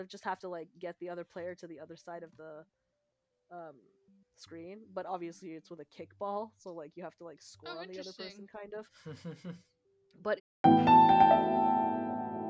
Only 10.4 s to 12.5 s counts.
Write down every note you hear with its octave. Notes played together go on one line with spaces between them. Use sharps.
A2 E3 B3 G5
A5
G5
G5
E5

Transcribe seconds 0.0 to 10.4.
of just have to like get the other player to the other side of the um, screen. But obviously, it's with a kickball, so like you have to like score Oh, on the other person, kind of. But